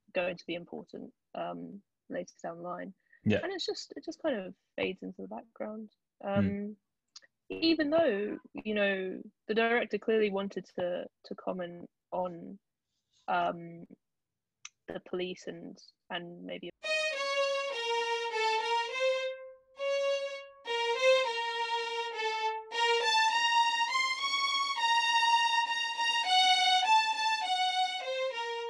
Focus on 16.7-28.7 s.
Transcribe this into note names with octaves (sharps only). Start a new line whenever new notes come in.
D#5
C#5
A#4
A4
A#4
C5
C#5
A#4
C5
A#4
A4
A#4
A5
A#5
C6
C#6
A#5
A#5
A#5
F#5
A5
A5
F#5
C5
A#4